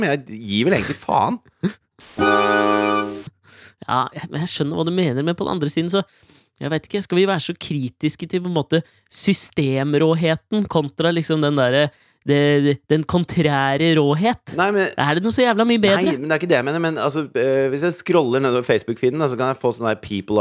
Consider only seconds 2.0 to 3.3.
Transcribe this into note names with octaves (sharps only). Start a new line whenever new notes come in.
G#2 D#4 G4 D6 D#6 F#6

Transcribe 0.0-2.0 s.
Jeg gir vel egentlig faen.